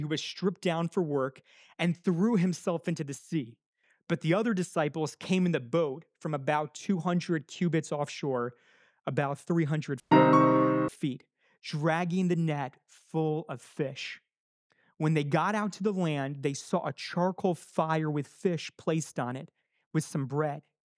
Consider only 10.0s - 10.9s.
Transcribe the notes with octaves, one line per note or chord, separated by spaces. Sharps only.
C3 D#3 G3 C4 D#4 A#5
C#6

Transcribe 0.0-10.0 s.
was stripped down for work, and threw himself into the sea. But the other disciples came in the boat from about 200 cubits offshore, about 300